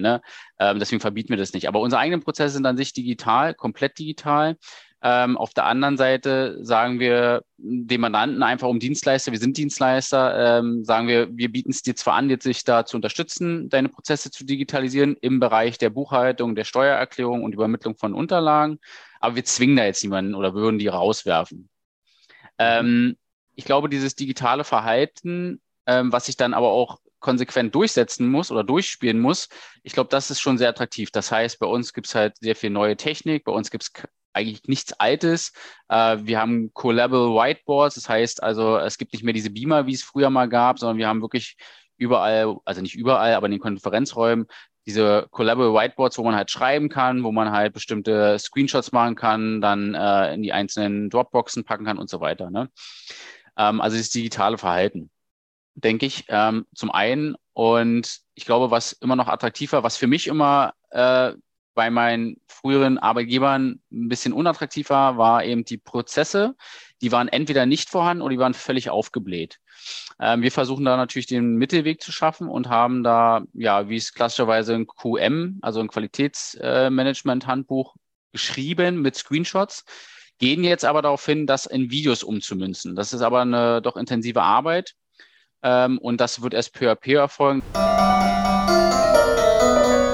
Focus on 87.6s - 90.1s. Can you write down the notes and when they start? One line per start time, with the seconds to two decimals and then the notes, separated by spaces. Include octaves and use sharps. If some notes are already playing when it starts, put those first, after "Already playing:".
87.75 G3 E5
87.87 F5
87.98 G3 F#5
88.09 F#5
88.21 G3 F5
88.44 G3 F#5
88.68 F4 E5
88.79 F5
88.91 C4 E5
89.02 D#5
89.14 A#4 D5
89.37 A3 D#5
89.60 B3 D#5
89.76 D5
89.84 B3
89.91 C#5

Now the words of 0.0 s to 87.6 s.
Ne? Ähm, deswegen verbieten wir das nicht. Aber unsere eigenen Prozesse sind an sich digital, komplett digital. Ähm, auf der anderen Seite sagen wir dem Mandanten einfach um Dienstleister, wir sind Dienstleister, ähm, sagen wir, wir bieten es dir zwar an, jetzt sich da zu unterstützen, deine Prozesse zu digitalisieren im Bereich der Buchhaltung, der Steuererklärung und Übermittlung von Unterlagen, aber wir zwingen da jetzt niemanden oder würden die rauswerfen. Ähm, ich glaube, dieses digitale Verhalten, ähm, was sich dann aber auch konsequent durchsetzen muss oder durchspielen muss, ich glaube, das ist schon sehr attraktiv. Das heißt, bei uns gibt es halt sehr viel neue Technik, bei uns gibt es eigentlich nichts Altes. Äh, wir haben Collabel Whiteboards, das heißt also, es gibt nicht mehr diese Beamer, wie es früher mal gab, sondern wir haben wirklich überall, also nicht überall, aber in den Konferenzräumen diese Collaborative Whiteboards, wo man halt schreiben kann, wo man halt bestimmte Screenshots machen kann, dann äh, in die einzelnen Dropboxen packen kann und so weiter. Ne? Ähm, also das digitale Verhalten, denke ich, ähm, zum einen. Und ich glaube, was immer noch attraktiver, was für mich immer äh, bei meinen früheren Arbeitgebern ein bisschen unattraktiv war, war eben die Prozesse. Die waren entweder nicht vorhanden oder die waren völlig aufgebläht. Ähm, wir versuchen da natürlich den Mittelweg zu schaffen und haben da, ja, wie es klassischerweise ein QM, also ein Qualitätsmanagement-Handbuch geschrieben mit Screenshots, gehen jetzt aber darauf hin, das in Videos umzumünzen. Das ist aber eine doch intensive Arbeit. Ähm, und das wird erst peu à peu erfolgen.